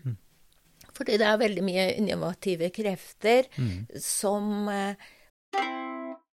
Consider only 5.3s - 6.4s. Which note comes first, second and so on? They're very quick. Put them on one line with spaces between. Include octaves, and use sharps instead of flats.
G4 C4 E4